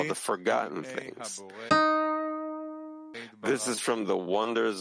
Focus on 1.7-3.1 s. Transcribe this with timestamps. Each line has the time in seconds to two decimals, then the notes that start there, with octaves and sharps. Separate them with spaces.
1.71 D#4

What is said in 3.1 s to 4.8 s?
This is from the wonders